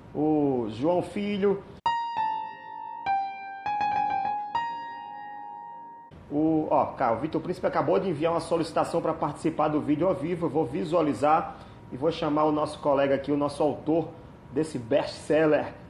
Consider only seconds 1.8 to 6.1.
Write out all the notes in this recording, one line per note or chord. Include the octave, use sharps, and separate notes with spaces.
A#5
A5
G5
G#5
G#5
G5
G#5
G5
G#5
A#5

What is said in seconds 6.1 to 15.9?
o, ó, cara, o Vitor Príncipe acabou de enviar uma solicitação para participar do vídeo ao vivo. Eu vou visualizar e vou chamar o nosso colega aqui, o nosso autor desse best-seller